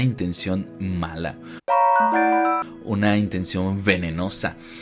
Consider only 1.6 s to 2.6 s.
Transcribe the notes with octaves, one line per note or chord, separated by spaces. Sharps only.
C#5 F5 A#5 B5 C#6
A3 F#6
E4 D5 F#5 G6 A6 D7
B5
E6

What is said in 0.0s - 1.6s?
intención mala,